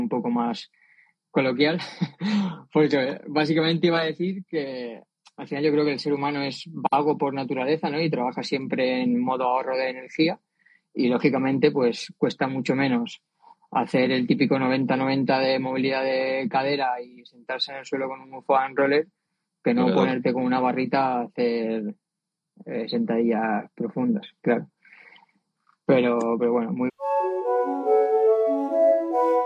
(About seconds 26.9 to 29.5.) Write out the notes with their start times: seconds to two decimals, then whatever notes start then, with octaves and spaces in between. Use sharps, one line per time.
27.00 C#5 A5 C#6
27.21 F#4
27.42 B4 F#5 B5
27.64 C#4
27.84 A4 C#5 F#5
28.06 A4
28.27 E5 C#6
28.49 C#4
28.69 E4 C#5 E5
28.91 E4
29.12 B4 F#5 B5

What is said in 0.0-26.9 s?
un poco más coloquial, porque básicamente iba a decir que al final yo creo que el ser humano es vago por naturaleza, ¿no? Y trabaja siempre en modo ahorro de energía y lógicamente pues cuesta mucho menos hacer el típico 90-90 de movilidad de cadera y sentarse en el suelo con un foam roller que no claro. ponerte con una barrita a hacer eh, sentadillas profundas, claro. Pero, pero bueno, muy